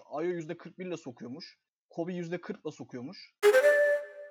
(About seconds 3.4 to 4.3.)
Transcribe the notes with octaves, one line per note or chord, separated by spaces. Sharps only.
G#4
C5
D5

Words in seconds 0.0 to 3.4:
Ayo %41 ile sokuyormuş. Kobe %40 ile sokuyormuş.